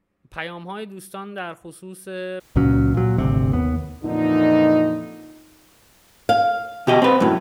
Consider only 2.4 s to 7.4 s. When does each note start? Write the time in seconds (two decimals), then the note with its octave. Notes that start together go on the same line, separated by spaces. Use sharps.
2.56 C#2 A#2 F#3 C#4
2.94 A#2 F#3
3.18 G#1 D2 C3
3.53 D#2 B3
4.03 F2 A#2 D3 E3 D#4
6.29 F5
6.87 B2 G4 D#5
7.02 C4 B4
7.20 F#2 A2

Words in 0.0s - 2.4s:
پیام های دوستان در خصوص